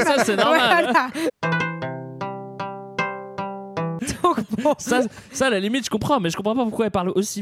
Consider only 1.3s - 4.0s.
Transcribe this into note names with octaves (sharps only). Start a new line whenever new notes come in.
E3 C5
B4
C5
C3
G3
G3
G3 C5
G3
E3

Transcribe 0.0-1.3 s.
ça, c'est normal. Voilà.